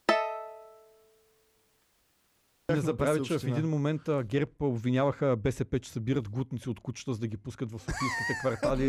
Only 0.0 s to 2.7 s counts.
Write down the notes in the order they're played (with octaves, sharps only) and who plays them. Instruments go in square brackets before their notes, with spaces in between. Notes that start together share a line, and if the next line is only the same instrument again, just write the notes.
[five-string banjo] A4 D#5 E5 A5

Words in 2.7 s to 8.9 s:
не забрави, че в един момент ГЕРБ обвиняваха БСП, че събират глутници от кучета, за да ги пускат в софийските квартали.